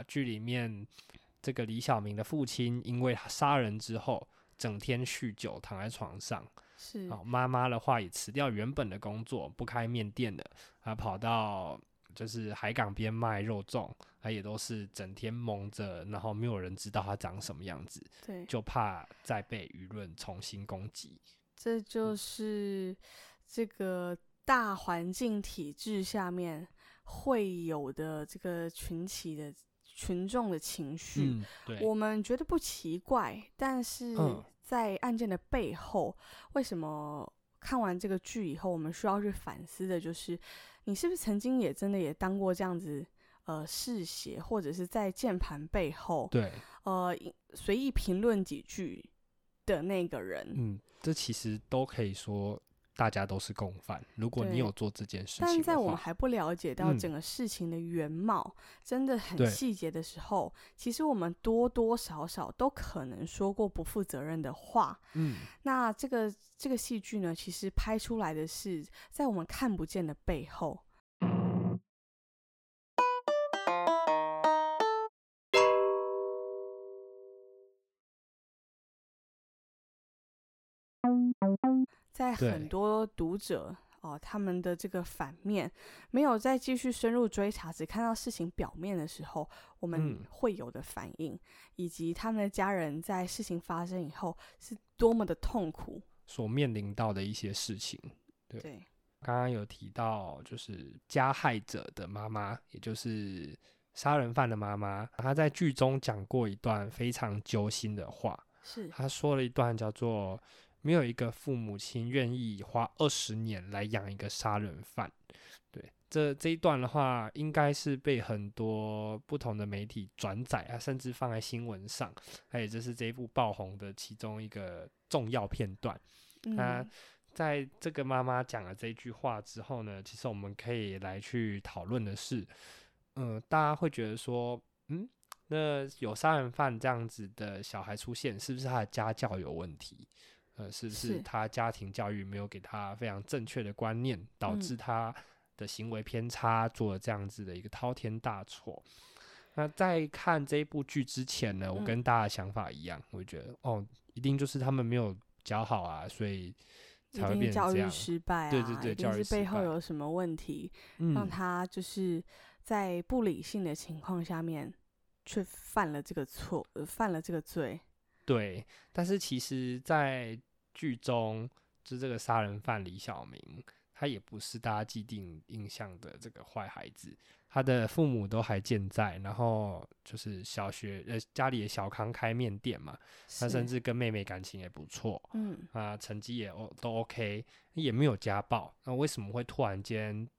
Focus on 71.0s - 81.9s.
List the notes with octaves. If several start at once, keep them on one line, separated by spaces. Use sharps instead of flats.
G2 A#2 F3 F#3
B4
D5
G4
F3
E4
D#3
D#4
A4
G4 B4 D#5 A#5 B5 C#6
B3
G3
C4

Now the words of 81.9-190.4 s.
在很多读者。哦，他们的这个反面没有再继续深入追查，只看到事情表面的时候，我们会有的反应，嗯、以及他们的家人在事情发生以后是多么的痛苦，所面临到的一些事情。对，对刚刚有提到，就是加害者的妈妈，也就是杀人犯的妈妈，她在剧中讲过一段非常揪心的话，是她说了一段叫做。没有一个父母亲愿意花二十年来养一个杀人犯。对，这这一段的话，应该是被很多不同的媒体转载啊，甚至放在新闻上。还有，这是这一部爆红的其中一个重要片段。那、嗯、在这个妈妈讲了这句话之后呢，其实我们可以来去讨论的是，嗯、呃，大家会觉得说，嗯，那有杀人犯这样子的小孩出现，是不是他的家教有问题？呃，是不是他家庭教育没有给他非常正确的观念，导致他的行为偏差，做了这样子的一个滔天大错？嗯、那在看这一部剧之前呢，我跟大家的想法一样，嗯、我觉得哦，一定就是他们没有教好啊，所以才会变成这样。教育失败啊，对对对，一定是背后有什么问题，让他就是在不理性的情况下面，却犯了这个错，呃，犯了这个罪。对，但是其实，在剧中，就这个杀人犯李小明，他也不是大家既定印象的这个坏孩子。他的父母都还健在，然后就是小学呃家里的小康开面店嘛，他甚至跟妹妹感情也不错，嗯啊，成绩也都 OK，也没有家暴。那为什么会突然间？